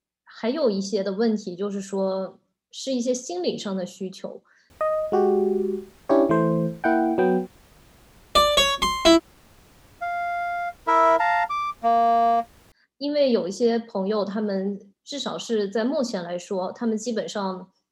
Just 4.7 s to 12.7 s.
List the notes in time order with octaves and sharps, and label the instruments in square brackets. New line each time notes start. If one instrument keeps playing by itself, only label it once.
[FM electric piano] D#5
G#3 F#4 G4
C#4 D4 E4 G4 C#5
E3 A3 C5
A#3 E4 F#5 G5
F#3 B3 G5
[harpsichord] D5
C#5
C6
E4
[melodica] F5
E4 A#4 E5
F5 A5 A#5
D6
A#3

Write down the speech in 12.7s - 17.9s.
因为有一些朋友，他们至少是在目前来说，他们基本上